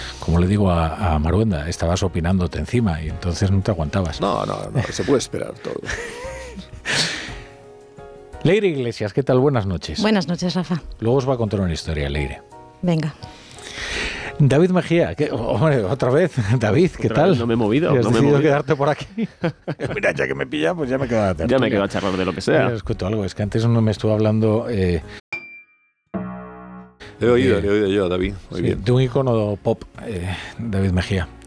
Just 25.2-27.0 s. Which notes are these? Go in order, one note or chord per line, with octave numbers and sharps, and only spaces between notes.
D7
B1